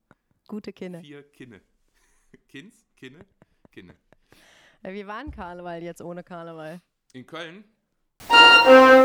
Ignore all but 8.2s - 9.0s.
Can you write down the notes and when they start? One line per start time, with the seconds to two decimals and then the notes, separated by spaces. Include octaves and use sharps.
8.31 A#5 F6
8.66 C4 C5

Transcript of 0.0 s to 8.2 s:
Gute Kinne. vier Kinne. Kinns, Kinne, Kinne. Ja, Wie war ein Karneval jetzt ohne Karneval? In Köln.